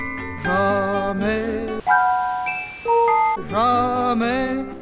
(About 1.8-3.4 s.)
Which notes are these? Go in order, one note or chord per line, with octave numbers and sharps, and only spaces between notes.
F#5 G#5 B5 F6 G6
D7 E7
A#4 A#5
A5 D#6 C7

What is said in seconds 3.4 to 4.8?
jamais,